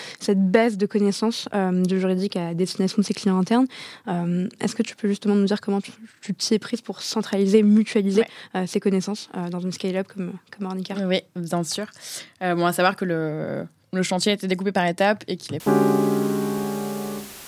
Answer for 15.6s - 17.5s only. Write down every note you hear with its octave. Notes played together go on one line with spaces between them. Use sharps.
D3 G#3 C#4 F#4 G4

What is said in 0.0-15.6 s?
cette base de connaissances euh, du juridique à destination de ses clients internes. Est-ce que tu peux justement nous dire comment tu t'y es prise pour centraliser, mutualiser ces connaissances dans une scale-up comme, comme Ornica? Oui, bien sûr. bon, à savoir que le, le chantier a été découpé par étapes et qu'il n'est